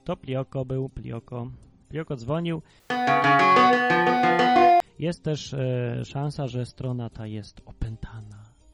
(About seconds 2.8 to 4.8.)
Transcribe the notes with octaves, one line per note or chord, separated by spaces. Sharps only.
B3
C#3
C#3
F#3
B3
B3
F3
B3
F3
B3
F4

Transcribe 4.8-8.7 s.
Jest też e, szansa, że strona ta jest opętana.